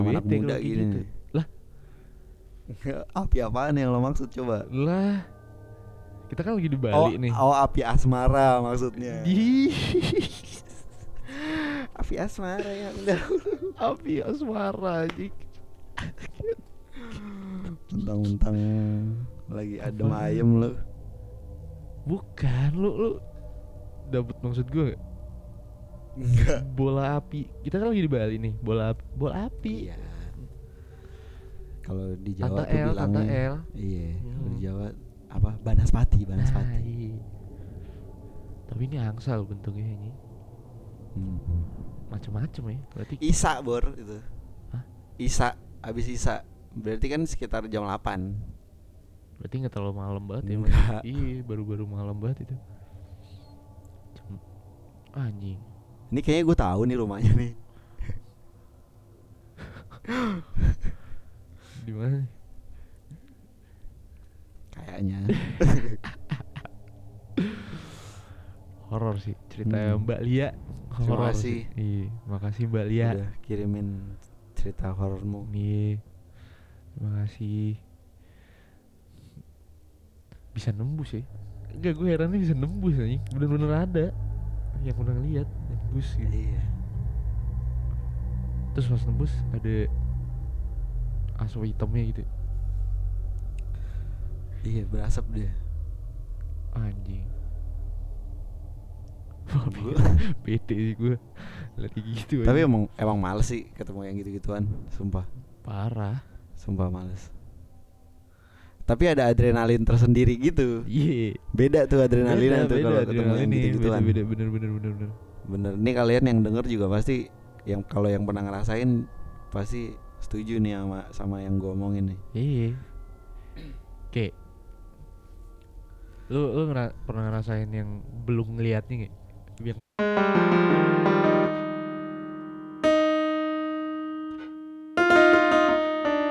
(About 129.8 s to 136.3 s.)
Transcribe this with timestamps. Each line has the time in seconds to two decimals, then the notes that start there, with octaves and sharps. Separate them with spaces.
129.99 G#3
130.17 G3
130.35 F3
130.52 F3
130.70 D#3
131.06 G3
131.24 D#4
132.84 D#4
134.97 F4
135.10 F4
135.16 D#4
135.33 F4
135.51 D#4
135.69 D#4
136.05 D4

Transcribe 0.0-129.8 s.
sama anak muda gini. gitu. Lah. Api apaan yang lo maksud coba? Lah. Kita kan lagi di oh, Bali nih. oh api asmara maksudnya. Api asmara yang dahulu api asmara anjing. Mentang-mentang lagi adem ayem lo bukan lu lu. Dapet maksud gue nggak? Enggak bola api kita kan lagi di Bali nih bola api bola api iya kalau di Jawa Tante tuh L, bilangnya Tante L. iya kalau di Hmm. Jawa apa banaspati Nah, banaspati iya. tapi ini angsa loh bentuknya ini Hmm. macem-macem ya berarti Isa bor itu Hah? Isa abis Isa berarti kan sekitar jam 8 berarti nggak terlalu malam banget ya Enggak. Iya baru-baru malam banget itu Jam... anjing ini kayaknya gue tahu nih rumahnya nih di mana nih? kayaknya horor sih ceritanya Hmm. Mbak Lia Terima horor kasih. sih. iya makasih Mbak Lia udah kirimin cerita horormu Iya. Terima kasih. Bisa nembus ya? Enggak, gue herannya bisa nembus nih. Bener-bener ada yang pernah lihat nembus gitu. iya Terus pas nembus ada asu hitamnya gitu. iya berasap dia Anjing. Bete sih gue lihat kayak gitu. tapi emang emang males sih ketemu yang gitu-gituan sumpah parah. sumpah males tapi ada adrenalin tersendiri gitu Iya. beda tuh adrenalin tuh kalau ketemu yang nih, gitu-gituan Beda, beda, bener bener bener bener. Bener nih kalian yang denger juga pasti yang kalau yang pernah ngerasain pasti setuju nih sama sama yang gue omongin nih Iya. Kayak lu lu ngera- pernah ngerasain yang belum ngelihatnya nggak? Yang